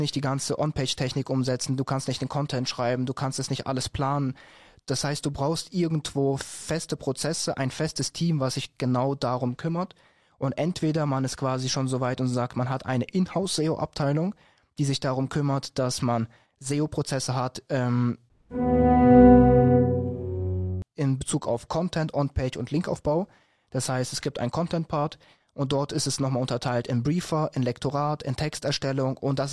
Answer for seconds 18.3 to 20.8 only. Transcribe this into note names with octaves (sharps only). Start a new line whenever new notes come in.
D#2 B3
C3
C2
F#2
F#2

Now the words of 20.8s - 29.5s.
in Bezug auf Content, On-Page und Linkaufbau. Das heißt, es gibt einen Content-Part und dort ist es nochmal unterteilt in Briefer, in Lektorat, in Texterstellung und das